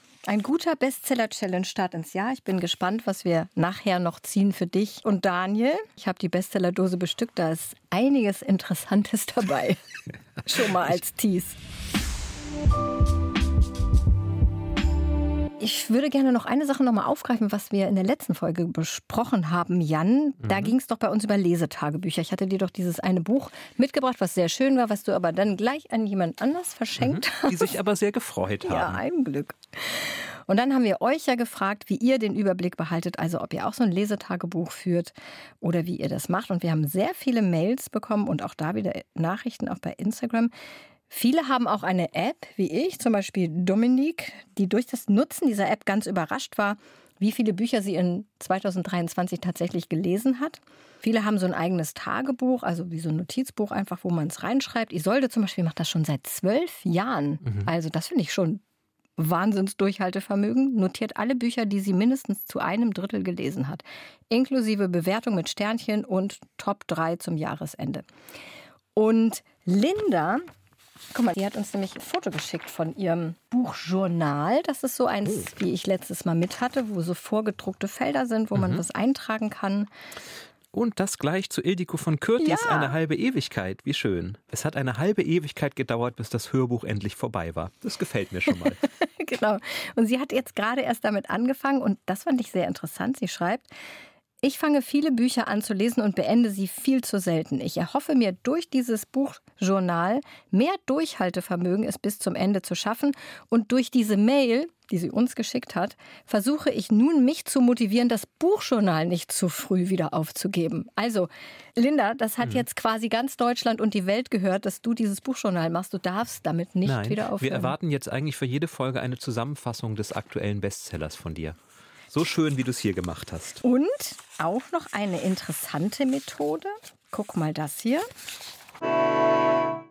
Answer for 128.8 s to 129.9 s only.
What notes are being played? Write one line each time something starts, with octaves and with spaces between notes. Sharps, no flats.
B2 D3 A3 E4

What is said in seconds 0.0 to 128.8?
ein guter Bestseller-Challenge-Start ins Jahr. Ich bin gespannt, was wir nachher noch ziehen für dich und Daniel. Ich habe die Bestseller-Dose bestückt, da ist einiges Interessantes dabei. Schon mal als Tease. Ich würde gerne noch eine Sache nochmal aufgreifen, was wir in der letzten Folge besprochen haben, Jan. Da ging es doch bei uns über Lesetagebücher. Ich hatte dir doch dieses eine Buch mitgebracht, was sehr schön war, was du aber dann gleich an jemand anders verschenkt hast. Die sich aber sehr gefreut haben. Ja, ein Glück. Und dann haben wir euch ja gefragt, wie ihr den Überblick behaltet, also ob ihr auch so ein Lesetagebuch führt oder wie ihr das macht. Und wir haben sehr viele Mails bekommen und auch da wieder Nachrichten auch bei Instagram. Viele haben auch eine App, wie ich, zum Beispiel Dominique, die durch das Nutzen dieser App ganz überrascht war, wie viele Bücher sie in 2023 tatsächlich gelesen hat. Viele haben so ein eigenes Tagebuch, also wie so ein Notizbuch einfach, wo man es reinschreibt. Isolde zum Beispiel macht das schon seit zwölf Jahren. Also das finde ich schon Wahnsinnsdurchhaltevermögen, notiert alle Bücher, die sie mindestens zu einem Drittel gelesen hat, inklusive Bewertung mit Sternchen und Top 3 zum Jahresende. Und Linda Guck mal, die hat uns nämlich ein Foto geschickt von ihrem Buchjournal. Das ist so eins, oh. wie ich letztes Mal mit hatte, wo so vorgedruckte Felder sind, wo mhm. man was eintragen kann. Und das gleich zu Ildiko von Kürtis, ja. eine halbe Ewigkeit. Wie schön. Es hat eine halbe Ewigkeit gedauert, bis das Hörbuch endlich vorbei war. Das gefällt mir schon mal. genau. Und sie hat jetzt gerade erst damit angefangen und das fand ich sehr interessant. Sie schreibt, ich fange viele Bücher an zu lesen und beende sie viel zu selten. Ich erhoffe mir durch dieses Buchjournal mehr Durchhaltevermögen, es bis zum Ende zu schaffen. Und durch diese Mail, die sie uns geschickt hat, versuche ich nun, mich zu motivieren, das Buchjournal nicht zu früh wieder aufzugeben. Also, Linda, das hat mhm. jetzt quasi ganz Deutschland und die Welt gehört, dass du dieses Buchjournal machst. Du darfst damit nicht Nein, wieder aufhören. Wir erwarten jetzt eigentlich für jede Folge eine Zusammenfassung des aktuellen Bestsellers von dir. So schön, wie du es hier gemacht hast. Und auch noch eine interessante Methode. Guck mal das hier.